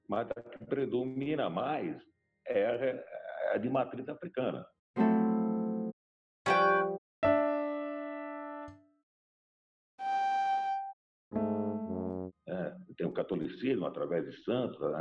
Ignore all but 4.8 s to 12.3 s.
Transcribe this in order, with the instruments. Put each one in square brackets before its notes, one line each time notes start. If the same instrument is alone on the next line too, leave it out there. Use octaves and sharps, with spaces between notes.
[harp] F3 F#3 A3 C4 E4 A4
[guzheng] F3 G3 [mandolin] C#4 B4 G5
[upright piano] D4 E5
[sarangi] G5
[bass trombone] G#2 [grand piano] G#3 A3
[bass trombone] F#2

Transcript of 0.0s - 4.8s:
mas a que predomina mais é a, é a de matriz africana.